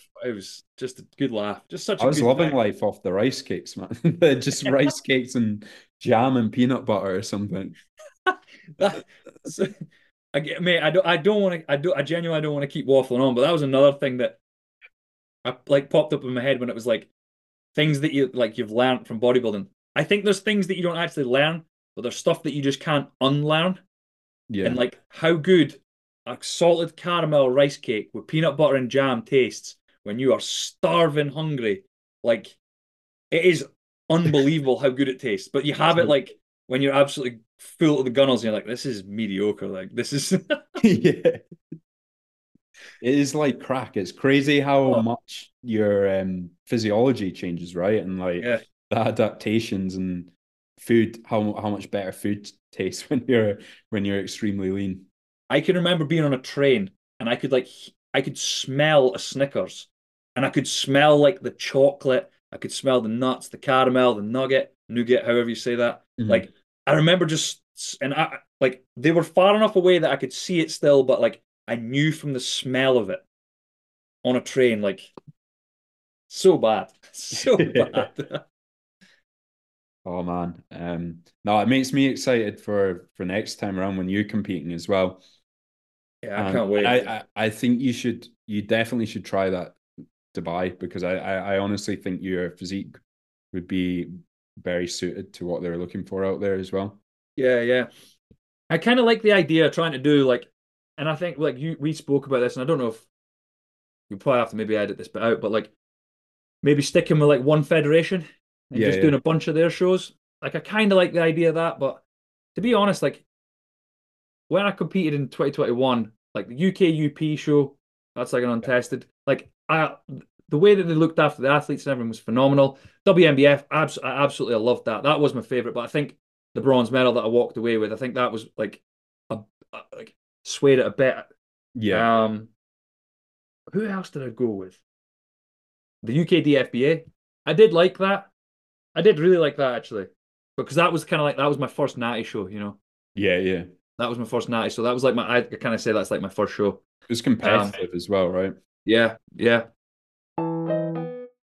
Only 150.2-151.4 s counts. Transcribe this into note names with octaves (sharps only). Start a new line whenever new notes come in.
E3 A5
F#3 C5 D#5
B3 G5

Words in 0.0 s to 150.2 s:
it was just a good laugh. Just such. I was loving life off the rice cakes, man. just rice cakes and jam and peanut butter or something. that, so, I mate, I don't, I don't want to, I do, I genuinely don't want to keep waffling on, but that was another thing that I like popped up in my head when it was like things that you like you've learned from bodybuilding. I think there's things that you don't actually learn, but there's stuff that you just can't unlearn. Yeah. And like how good a salted caramel rice cake with peanut butter and jam tastes when you are starving hungry. Like it is unbelievable how good it tastes. But you have it like when you're absolutely full of the gunnels and you're like, this is mediocre. Like this is yeah. It is like crack. It's crazy how Oh. much your um, physiology changes, right? And like yeah. the adaptations and food, how how much better food tastes when you're when you're extremely lean. I can remember being on a train and I could like I could smell a Snickers and I could smell like the chocolate, I could smell the nuts, the caramel, the nugget, nougat, however you say that. Mhm. Like I remember just and I like they were far enough away that I could see it still, but like I knew from the smell of it on a train, like so bad. So bad. Oh man. Um no, it makes me excited for for next time around when you're competing as well. Yeah, I Um, can't wait. I, I, I think you should you definitely should try that Dubai because I, I, I honestly think your physique would be very suited to what they're looking for out there as well. Yeah, yeah. I kind of like the idea of trying to do like, and I think like you we spoke about this, and I don't know if you probably have to maybe edit this bit out, but like maybe sticking with like one federation and Yeah, just yeah. doing a bunch of their shows. Like I kind of like the idea of that, but to be honest, like when I competed in 2021, like the UK UP show, that's like an untested. Like I, the way that they looked after the athletes and everything was phenomenal. WNBF, abs- I absolutely loved that. That was my favorite. But I think the bronze medal that I walked away with, I think that was like a, a like swayed it a bit. Yeah. Um, who else did I go with? The UK DFBA. I did like that. I did really like that actually, because that was kind of like that was my first natty show. You know, yeah, yeah. That was my first natty. So that was like my I kind of say that's like my first show. It was competitive as well, right? Yeah, yeah.